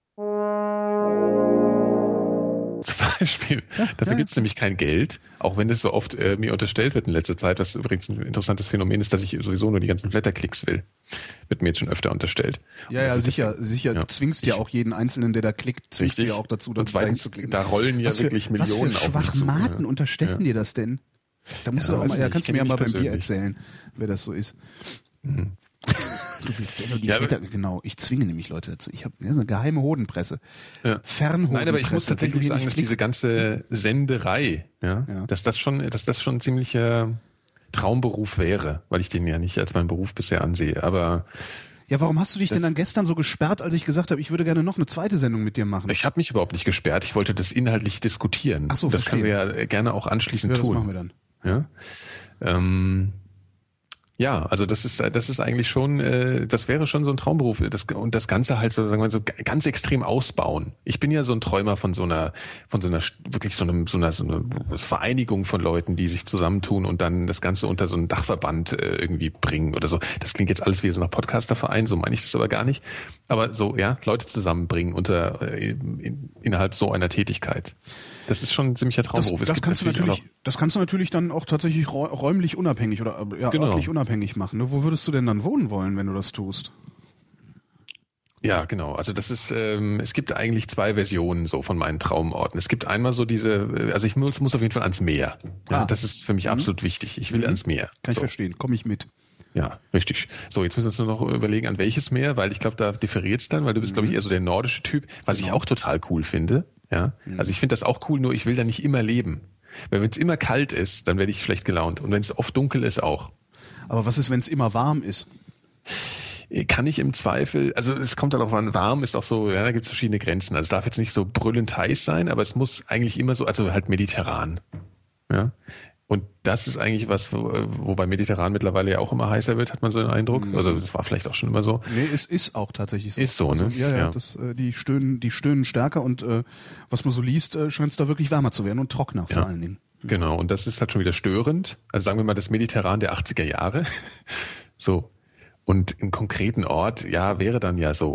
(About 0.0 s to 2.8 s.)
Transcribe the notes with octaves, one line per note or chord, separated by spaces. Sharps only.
G#3
A#1